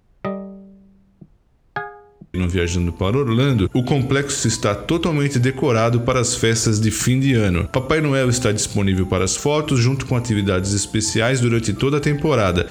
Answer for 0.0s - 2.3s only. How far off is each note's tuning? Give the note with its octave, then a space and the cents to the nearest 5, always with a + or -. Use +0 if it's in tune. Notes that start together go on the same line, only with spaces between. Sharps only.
G3 -15 A4 +0 D#5 +0
G#4 -20 F5 +40 G#5 +0